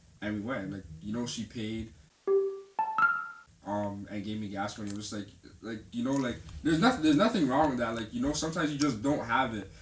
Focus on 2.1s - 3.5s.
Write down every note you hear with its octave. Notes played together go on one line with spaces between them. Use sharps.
G4
A5
E6 F6